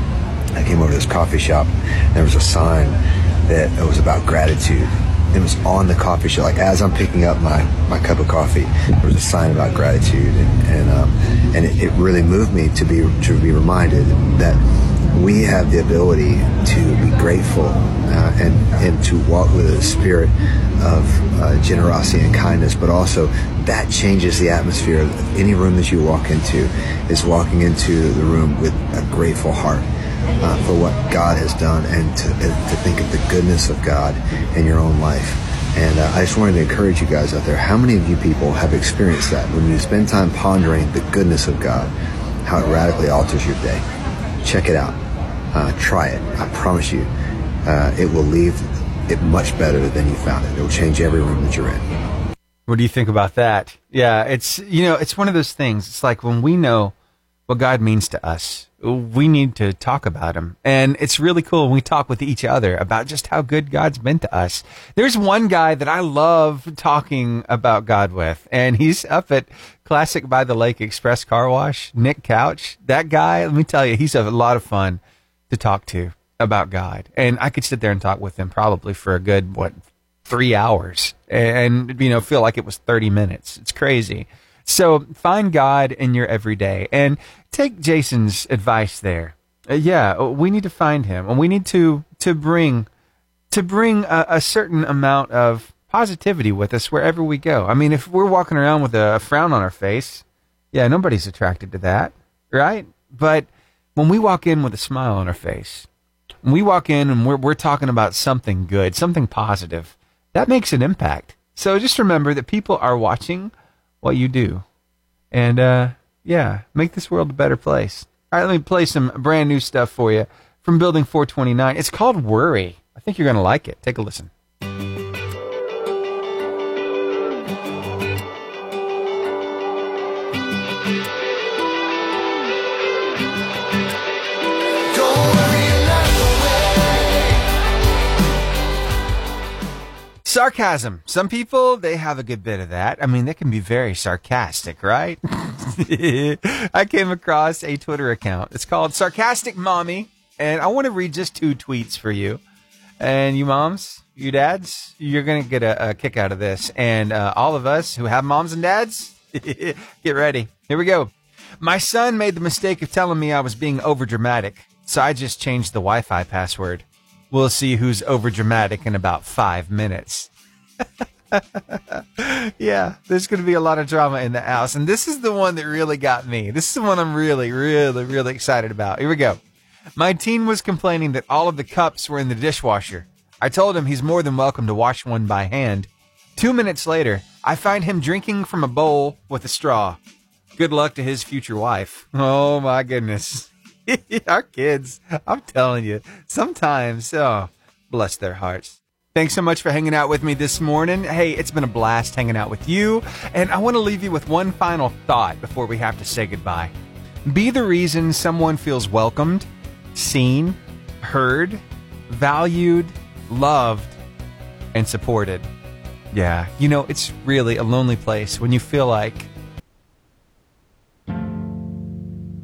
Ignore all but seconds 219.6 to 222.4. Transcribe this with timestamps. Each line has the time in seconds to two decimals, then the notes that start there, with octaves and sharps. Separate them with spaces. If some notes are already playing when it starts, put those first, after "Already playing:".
221.07 D2 G2 F3 A3